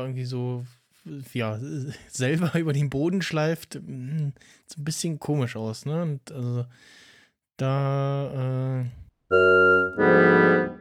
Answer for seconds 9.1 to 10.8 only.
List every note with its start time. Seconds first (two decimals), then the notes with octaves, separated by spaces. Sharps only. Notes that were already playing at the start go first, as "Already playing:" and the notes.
9.31 F#2 F6
9.98 D2 G#2 F3 G3 B3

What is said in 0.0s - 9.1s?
irgendwie so, ja, selber über den Boden schleift, hm, sieht ein bisschen komisch aus, ne? Und also, da äh,